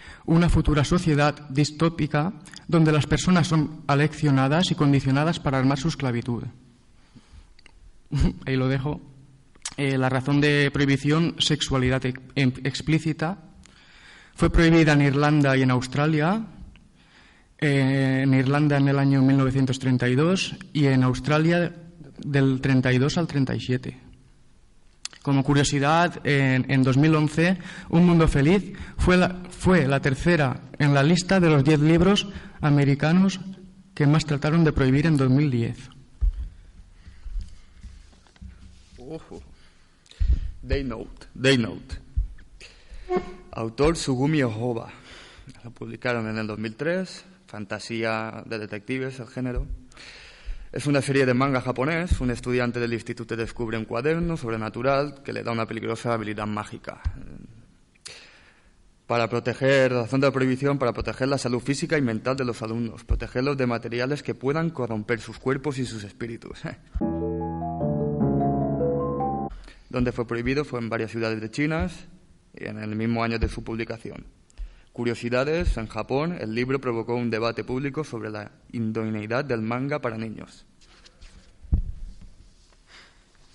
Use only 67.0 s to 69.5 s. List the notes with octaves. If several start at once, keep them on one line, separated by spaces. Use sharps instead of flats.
E2 E3 D5
A4
G#5
F5
D2 D3 D5
A4
C#2 C#3 G#5
F5
E5
B4
C6
G5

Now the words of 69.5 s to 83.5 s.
Donde fue prohibido fue en varias ciudades de China y en el mismo año de su publicación. Curiosidades, en Japón el libro provocó un debate público sobre la idoneidad del manga para niños.